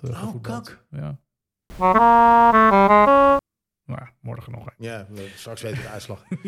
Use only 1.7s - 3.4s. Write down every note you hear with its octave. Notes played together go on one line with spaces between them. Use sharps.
F#3
A3
A#3
A3
G3
G#3
C#4